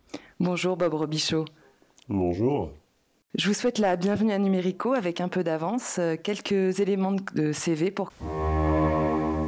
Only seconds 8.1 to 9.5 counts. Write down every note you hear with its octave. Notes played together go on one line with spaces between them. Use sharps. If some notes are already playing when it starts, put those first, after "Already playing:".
D#2